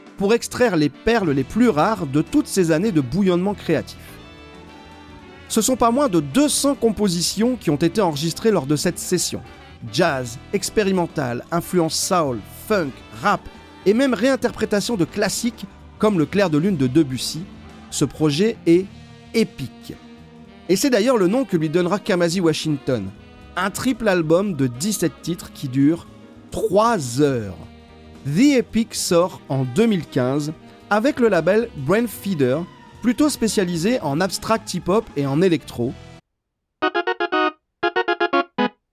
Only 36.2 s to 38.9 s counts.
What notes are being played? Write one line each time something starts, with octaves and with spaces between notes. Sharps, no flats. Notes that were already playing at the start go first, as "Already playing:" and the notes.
D#4 F#4
F4 G#4
F#4 A#4
F4 G#4
D#4 F#4
F4 G#4
F#4 A#4
F4 G#4
F4 G#4
C#4 F4
G#3 B3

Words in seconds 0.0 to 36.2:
pour extraire les perles les plus rares de toutes ces années de bouillonnement créatif. Ce sont pas moins de 200 compositions qui ont été enregistrées lors de cette session. Jazz, expérimental, influence soul, funk, rap et même réinterprétation de classiques comme Le clair de lune de Debussy. Ce projet est épique. Et c'est d'ailleurs le nom que lui donnera Kamasi Washington. Un triple album de 17 titres qui dure 3 heures. The Epic sort en 2015 avec le label Brain Feeder, plutôt spécialisé en abstract hip-hop et en électro,